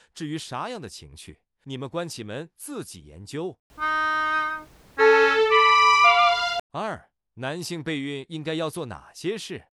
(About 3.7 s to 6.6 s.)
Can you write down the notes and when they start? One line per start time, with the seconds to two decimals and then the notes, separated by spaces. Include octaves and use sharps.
3.80 D#4
4.98 C#4 A4
5.51 B5 D6
6.04 F5